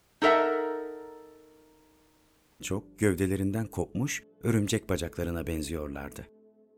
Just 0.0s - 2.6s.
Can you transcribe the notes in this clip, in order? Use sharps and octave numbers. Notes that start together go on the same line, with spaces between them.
D#4 A4 A#4 E5 F#5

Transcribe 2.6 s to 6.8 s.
çok gövdelerinden kopmuş örümcek bacaklarına benziyorlardı.